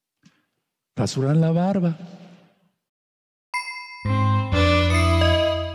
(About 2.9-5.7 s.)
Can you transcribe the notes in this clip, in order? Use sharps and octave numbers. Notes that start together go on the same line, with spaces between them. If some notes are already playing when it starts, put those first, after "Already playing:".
B5 C7
G#2 C4
F2 D4 B4
E4 D#6 C7 C#7
D#5